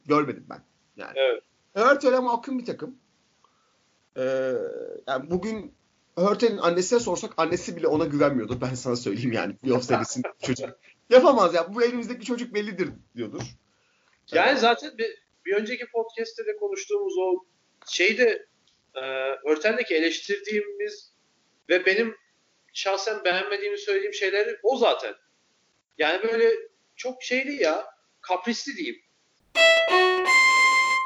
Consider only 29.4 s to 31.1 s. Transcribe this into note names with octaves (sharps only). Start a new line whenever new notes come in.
E5
F#4
C6